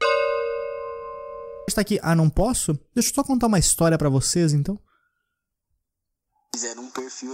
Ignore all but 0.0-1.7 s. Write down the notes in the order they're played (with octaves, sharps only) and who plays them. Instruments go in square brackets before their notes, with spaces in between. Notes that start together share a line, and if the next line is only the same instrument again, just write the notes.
[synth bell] A#4 C#5 D5 C6